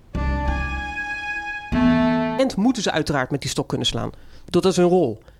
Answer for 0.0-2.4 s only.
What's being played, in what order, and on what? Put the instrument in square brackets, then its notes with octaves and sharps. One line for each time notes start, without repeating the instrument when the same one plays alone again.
[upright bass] C2 [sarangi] D4
[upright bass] E4 [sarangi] G#5
[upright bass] E3 B3 [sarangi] A3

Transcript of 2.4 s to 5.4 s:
end moeten ze uiteraard met die stok kunnen slaan. Dat is een rol.